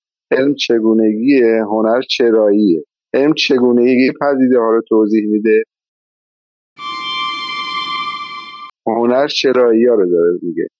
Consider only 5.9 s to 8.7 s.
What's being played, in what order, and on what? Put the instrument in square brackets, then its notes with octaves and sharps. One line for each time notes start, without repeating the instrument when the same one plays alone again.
[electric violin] C6 D6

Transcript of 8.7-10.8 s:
هنر چرایی ها رو داره میگه.